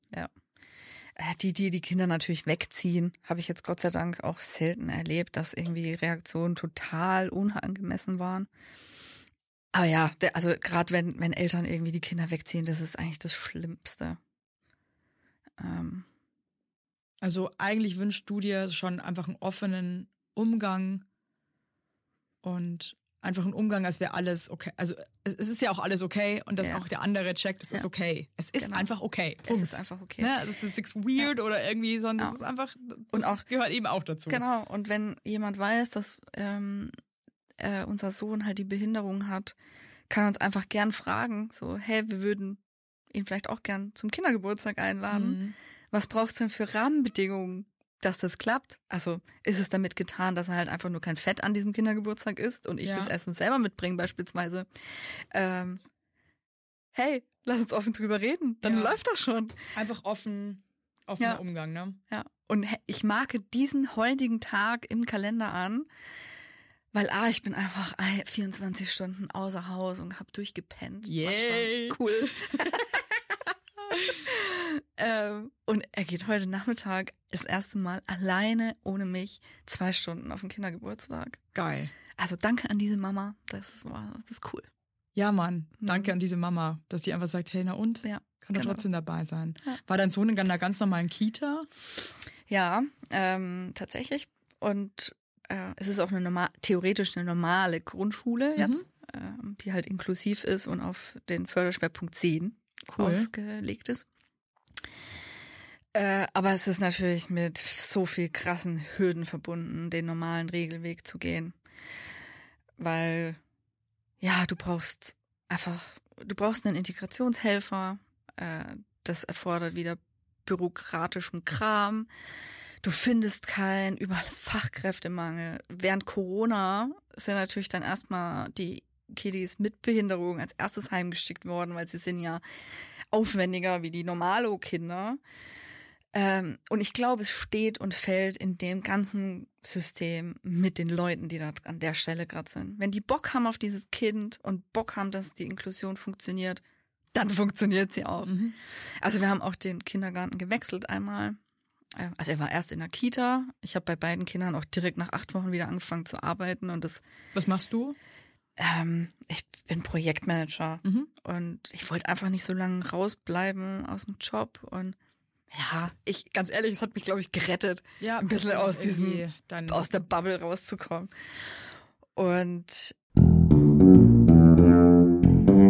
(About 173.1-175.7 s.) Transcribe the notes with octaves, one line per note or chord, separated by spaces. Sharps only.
E1
D2
F#2
A#1
E2
F2
F1
G2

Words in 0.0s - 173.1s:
Ja. Äh, Die, die die Kinder natürlich wegziehen, habe ich jetzt Gott sei Dank auch selten erlebt, dass irgendwie Reaktionen total unangemessen waren. Aber ja, der, also gerade wenn, wenn Eltern irgendwie die Kinder wegziehen, das ist eigentlich das Schlimmste. Ähm, Also eigentlich wünschst du dir schon einfach einen offenen Umgang und einfach einen Umgang, als wäre alles okay. Also es es ist ja auch alles okay und dass Ja. auch der andere checkt, es ist Ja. okay. Es ist Genau. einfach okay. es Punkt. ist einfach okay. Ne? Das ist nichts weird oder irgendwie, sondern Ja. das ist einfach, Und auch- gehört eben auch dazu. Genau, und wenn jemand weiß, dass ähm, äh, unser Sohn halt die Behinderung hat, kann er uns einfach gern fragen, so, hey, wir würden ihn vielleicht auch gern zum Kindergeburtstag einladen. Mhm. Was braucht's denn für Rahmenbedingungen, dass das klappt? Also ist es damit getan, dass er halt einfach nur kein Fett an diesem Kindergeburtstag isst und ich Ja. das Essen selber mitbringe beispielsweise? Ähm, hey, lass uns offen drüber reden, dann Ja. läuft das schon. Einfach offen, offener Ja. Umgang, ne? Ja. Und ich marke diesen heutigen Tag im Kalender an, weil ah, ich bin einfach ah, 24 Stunden außer Haus und hab durchgepennt. Schon Cool. ähm, und er geht heute Nachmittag das erste Mal alleine ohne mich zwei Stunden auf den Kindergeburtstag. Geil. Also danke an diese Mama. Das war das ist cool. Ja, Mann. Danke Mhm. an diese Mama, dass sie einfach sagt, hey, na und? Ja. Kann doch genau. trotzdem dabei sein. Ja. War dein Sohn in einer ganz normalen Kita? Ja, ähm, tatsächlich. Und äh, es ist auch eine normal, theoretisch eine normale Grundschule Mhm. jetzt, ähm, die halt inklusiv ist und auf den Förderschwerpunkt 10 Cool. ausgelegt ist. Äh, aber es ist natürlich mit so viel krassen Hürden verbunden, den normalen Regelweg zu gehen. Weil, ja, du brauchst einfach, du brauchst einen Integrationshelfer, äh, das erfordert wieder bürokratischen Kram. Du findest keinen, überall ist Fachkräftemangel. Während Corona sind natürlich dann erstmal die Kiddies mit Behinderung als erstes heimgeschickt worden, weil sie sind ja aufwendiger wie die Normalo-Kinder. Ähm, und ich glaube, es steht und fällt in dem ganzen System mit den Leuten, die da an der Stelle gerade sind. Wenn die Bock haben auf dieses Kind und Bock haben, dass die Inklusion funktioniert, dann funktioniert sie auch. Mhm. Also wir haben auch den Kindergarten gewechselt einmal. Äh, Also er war erst in der Kita. Ich habe bei beiden Kindern auch direkt nach acht Wochen wieder angefangen zu arbeiten und das Was machst du? Ähm, ich bin Projektmanager Mhm. und ich wollte einfach nicht so lange rausbleiben aus dem Job und ja, ich ganz ehrlich, es hat mich glaube ich gerettet, Ja, ein bisschen aus diesem aus der Bubble rauszukommen. Und